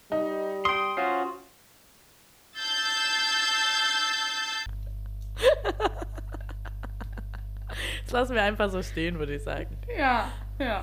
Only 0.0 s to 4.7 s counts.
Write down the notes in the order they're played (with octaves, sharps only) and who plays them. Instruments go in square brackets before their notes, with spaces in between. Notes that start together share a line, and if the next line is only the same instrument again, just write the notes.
[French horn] G3 [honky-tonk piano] D#4
[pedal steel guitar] G5 C6 [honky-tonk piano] D#6
[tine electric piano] C#4 F4 F#4 [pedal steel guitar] C5
[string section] A5 E6 G6 A6 C7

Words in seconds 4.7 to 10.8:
Das lassen wir einfach so stehen, würde ich sagen. Ja, ja.